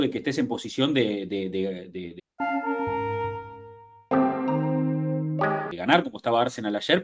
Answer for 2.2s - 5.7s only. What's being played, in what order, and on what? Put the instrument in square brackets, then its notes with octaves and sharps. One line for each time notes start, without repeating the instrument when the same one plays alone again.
[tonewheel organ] C#4 A5 [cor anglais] F5
[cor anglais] A#4
[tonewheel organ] G#2
[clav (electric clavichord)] G1 A3 G4 [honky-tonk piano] C4
[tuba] D#3 [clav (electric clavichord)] A#5
[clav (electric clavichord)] G#3 G4 C#5